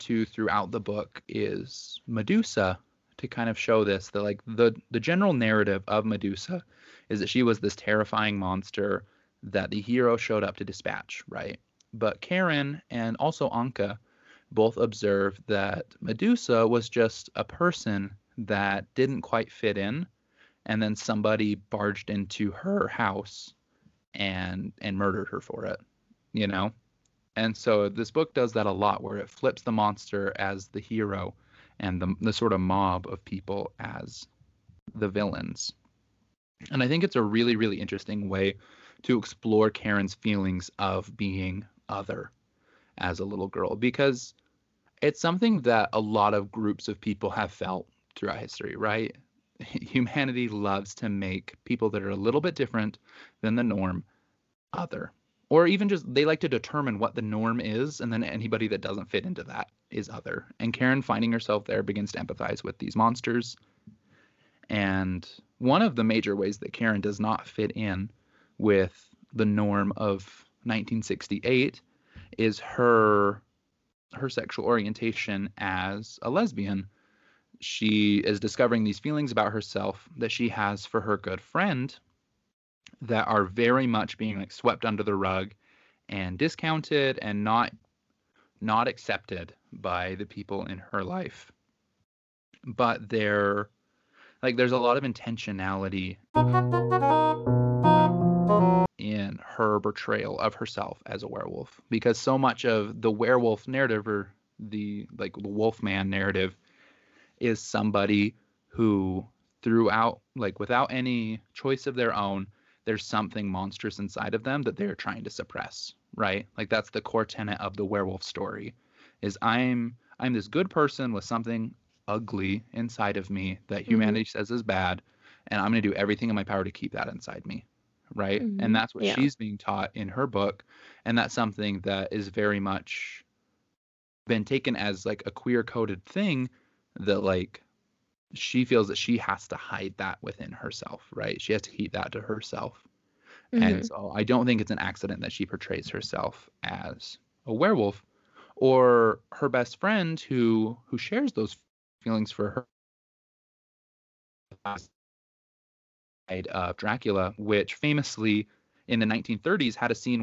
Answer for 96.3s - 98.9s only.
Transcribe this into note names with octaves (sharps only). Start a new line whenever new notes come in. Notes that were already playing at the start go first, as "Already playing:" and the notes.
B2 D#4
F#4
F4 A#4
F#4
C#4
D#4 A#4
B2
F3 D#4
F3
G#3
F3 F#3